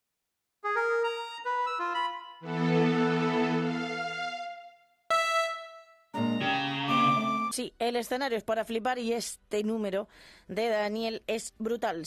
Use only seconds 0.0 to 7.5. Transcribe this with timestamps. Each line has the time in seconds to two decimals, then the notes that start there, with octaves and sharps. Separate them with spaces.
0.64 G#4
0.76 A#4
1.04 A#5
1.45 B4
1.66 E6
1.79 F4
1.94 B5
2.40 E3 B3 A4
3.60 F5
5.10 E5
6.14 A#2 G#3 D4 A#5
6.41 C#3 G4
6.88 D#2 C3 C5 D6
7.16 A3 C4 E5